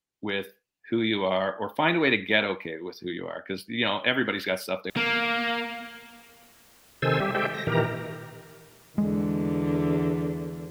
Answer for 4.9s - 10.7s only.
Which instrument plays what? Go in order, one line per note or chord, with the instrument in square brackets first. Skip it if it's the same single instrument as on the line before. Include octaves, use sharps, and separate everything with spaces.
[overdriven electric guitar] A#3
[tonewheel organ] C3 D#3 A4 C5 G#5 E6
G3 G4 E5
G#3 G4 A4 C5 E5 G5
A#6
A#2 D#3 E3 G4 A#4 A#5
[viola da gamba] E2 D3 [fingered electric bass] G#3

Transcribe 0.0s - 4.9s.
with who you are or find a way to get okay with who you are because you know everybody's got stuff they